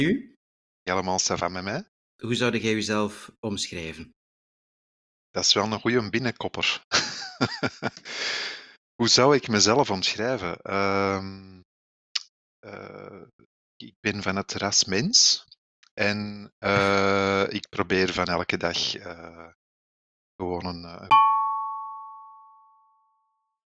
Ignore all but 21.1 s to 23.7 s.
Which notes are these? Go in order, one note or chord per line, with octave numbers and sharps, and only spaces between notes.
A5 C#6